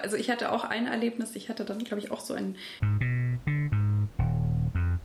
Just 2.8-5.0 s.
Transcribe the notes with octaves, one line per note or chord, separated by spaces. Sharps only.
G#2
B2
D3
G#2
D#1
F2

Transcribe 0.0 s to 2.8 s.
Also ich hatte auch ein Erlebnis. Ich hatte dann, glaube ich, auch so einen